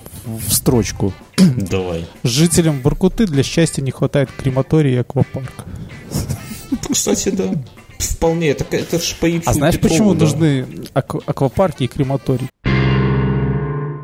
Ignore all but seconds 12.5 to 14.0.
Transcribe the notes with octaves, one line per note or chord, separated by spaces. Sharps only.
C2 D3 F4 G#4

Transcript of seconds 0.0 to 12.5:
в строчку. Давай. Жителям Воркуты для счастья не хватает крематория и аквапарка. Кстати, да. Вполне. Это, это ж по А знаешь, Петрову, почему да. нужны аква- аквапарки и крематории?